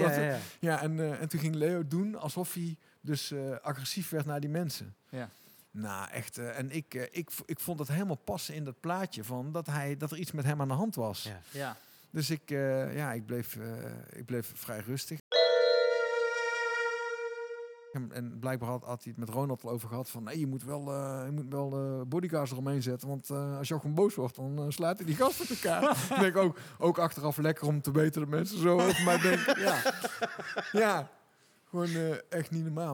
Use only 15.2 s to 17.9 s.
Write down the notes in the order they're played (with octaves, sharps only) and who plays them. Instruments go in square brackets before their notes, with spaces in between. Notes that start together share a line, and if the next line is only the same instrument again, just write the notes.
[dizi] A#4 [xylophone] B4 D5 E5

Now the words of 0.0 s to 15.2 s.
Ja, Dat- ja, ja. ja, en, eh, en toen ging Leo doen alsof hij dus eh, agressief werd naar die mensen. Ja. Nou, echt. eh, en ik, eh, ik, ik vond het helemaal passen in dat plaatje van dat, hij, dat er iets met hem aan de hand was. Ja. Ja. Dus ik, eh, ja, ik, bleef, eh, ik bleef vrij rustig.